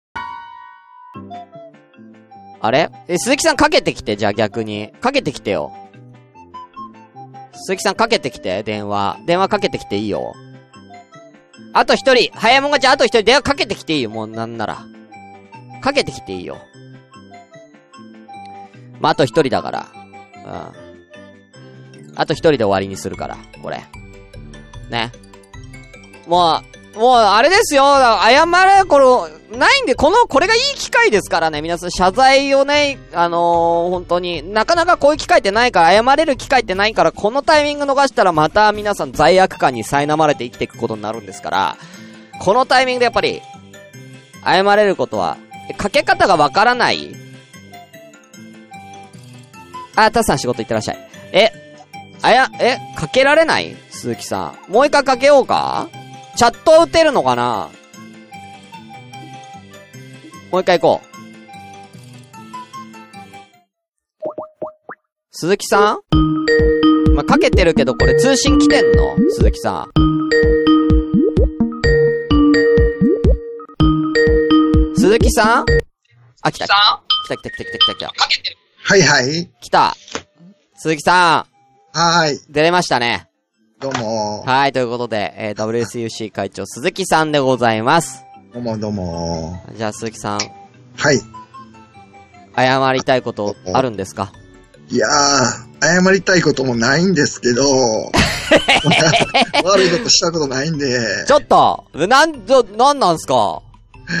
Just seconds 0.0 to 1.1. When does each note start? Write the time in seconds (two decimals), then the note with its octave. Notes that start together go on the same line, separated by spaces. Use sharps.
0.16 A#5 B5 C#6 F#6 A#6 C#7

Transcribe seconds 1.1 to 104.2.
あれ？え、鈴木さんかけてきて、じゃあ逆に。かけてきてよ。鈴木さんかけてきて、電話。電話かけてきていいよ。あと一人、早いもん勝ちあと一人電話かけてきていいよ、もうなんなら。かけてきていいよ。まあ、あと一人だから。うん。あと一人で終わりにするから、これ。ね。もう、もう、あれですよ。謝れ、この、ないんで、この、これがいい機会ですからね。皆さん、謝罪をね、あのー本当に、なかなかこういう機会ってないから、謝れる機会ってないから、このタイミング逃したら、また皆さん罪悪感に苛まれて生きていくことになるんですから、このタイミングでやっぱり、謝れることは、かけ方がわからないあ、タスさん仕事行ってらっしゃい。え、あや、え、かけられない？鈴木さん。もう一回かけようか？チャット打てるのかな？もう一回行こ鈴木さん？まあ、かけてるけどこれ通信来てんの？鈴木さん。鈴木さん？あ、来た。来た来た来た来た来た来た。はいはい。来た。鈴木さはーい。ん、出れましたね。どうも。はい、ということで、えー、WSUC 会長鈴木さんでございます。どうもどうも。じゃあ鈴木さん、はい。謝りたいことあるんですか？いやー、謝りたいこともないんですけど、悪いことしたことないんで、ちょっとなん、ど、なんなんすか？